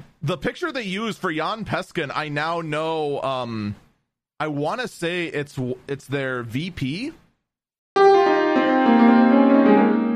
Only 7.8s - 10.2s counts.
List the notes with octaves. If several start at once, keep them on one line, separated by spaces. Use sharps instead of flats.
G4
F4
D#4
C4
A#3
A#3
C4
C#4
C#4
D#4
G#3
A#3